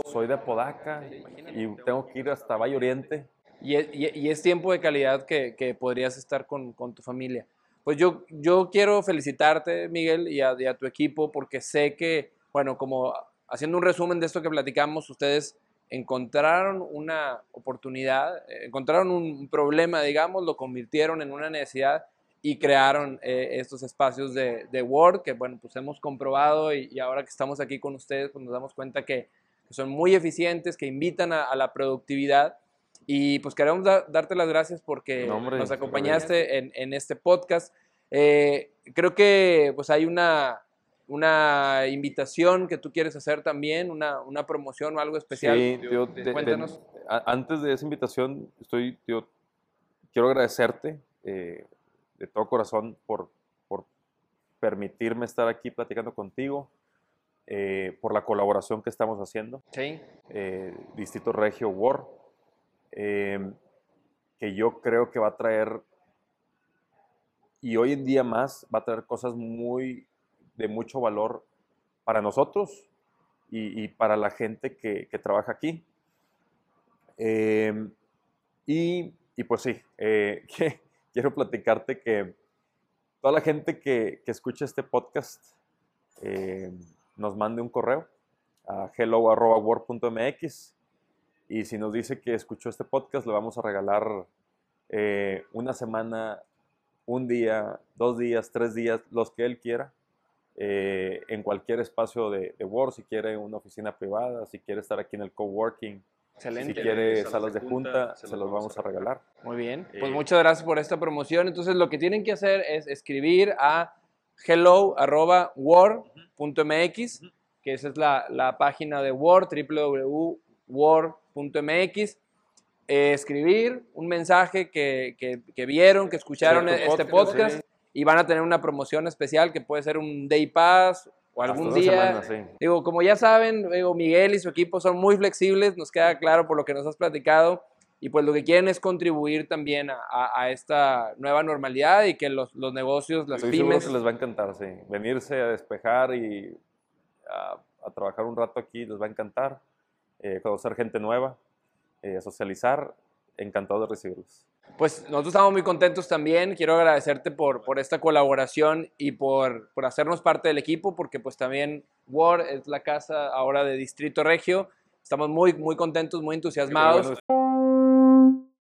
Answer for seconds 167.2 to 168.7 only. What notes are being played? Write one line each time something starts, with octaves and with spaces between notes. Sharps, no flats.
C4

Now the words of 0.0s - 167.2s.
Soy de Apodaca y tengo que ir hasta Valle Oriente y es, y es tiempo de calidad que, que podrías estar con, con, tu familia. Pues yo, yo quiero felicitarte, Miguel, y a, y a, tu equipo, porque sé que, bueno, como haciendo un resumen de esto que platicamos, ustedes encontraron una oportunidad, encontraron un problema, digamos, lo convirtieron en una necesidad y crearon eh, estos espacios de, de, Word que, bueno, pues hemos comprobado y, y, ahora que estamos aquí con ustedes, pues nos damos cuenta que, que son muy eficientes, que invitan a, a la productividad y pues queremos da darte las gracias porque no, hombre, nos acompañaste en, en, este podcast. Eh, creo que pues hay una, una invitación que tú quieres hacer también, una, una promoción o algo especial. Sí, tío, de, Cuéntanos. De, antes de esa invitación, estoy, tío, quiero agradecerte eh, de todo corazón por, por permitirme estar aquí platicando contigo. Eh, por la colaboración que estamos haciendo. Sí. Eh, Distrito Regio War eh, que yo creo que va a traer, y hoy en día más, va a traer cosas muy de mucho valor para nosotros y, y para la gente que, que trabaja aquí. Eh, y, y, pues sí, que, quiero platicarte que toda la gente que, que escucha este podcast eh, nos mande un correo a hello.word.mx y si nos dice que escuchó este podcast, le vamos a regalar eh, una semana, un día, dos días, tres días, los que él quiera, eh, en cualquier espacio de, de, Word, si quiere una oficina privada, si quiere estar aquí en el coworking, Excelente. si quiere salas, salas de junta, junta se, se los vamos a regalar. Muy bien, pues eh, muchas gracias por esta promoción. Entonces lo que tienen que hacer es escribir a hello.word.mx, que esa es la, la página de Word, www.word .mx, eh, escribir un mensaje que, que, que, vieron, que escucharon sí, este podcast, sí. y van a tener una promoción especial que puede ser un day pass o algún Hasta día. Semanas, sí. Digo, como ya saben, digo, Miguel y su equipo son muy flexibles, nos queda claro por lo que nos has platicado. Y pues lo que quieren es contribuir también a, a, a esta nueva normalidad y que los, los negocios, las Estoy pymes... les va a encantar, sí. Venirse a despejar y a, a trabajar un rato aquí les va a encantar eh, conocer gente nueva, eh, socializar. Encantado de recibirlos. Pues nosotros estamos muy contentos también. Quiero agradecerte por, por esta colaboración y por, por hacernos parte del equipo, porque pues también Word es la casa ahora de Distrito Regio. Estamos muy, muy contentos, muy entusiasmados.